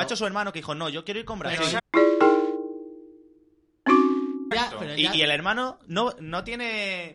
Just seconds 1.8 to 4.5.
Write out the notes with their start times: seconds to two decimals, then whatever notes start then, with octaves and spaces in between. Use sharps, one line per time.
1.94 E4 F4 G#4 D5
2.21 D#4 E4 G#4 A#4 G5
3.86 C4 C#4 D#4 F#4 D6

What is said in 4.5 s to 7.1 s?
ya- pero y, ya- y el hermano no, no tiene...